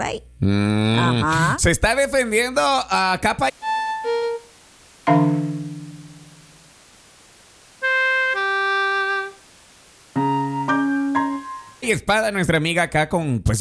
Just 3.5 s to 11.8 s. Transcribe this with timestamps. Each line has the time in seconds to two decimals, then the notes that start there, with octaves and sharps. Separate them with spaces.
3.63 A5
4.04 A#4
5.07 D3 E3 D4 E5 F5 C6
7.83 C5
8.35 G4
10.16 C#3 A#5
10.68 C#4 A#5 D6 G6
11.15 A#5 C6 G#6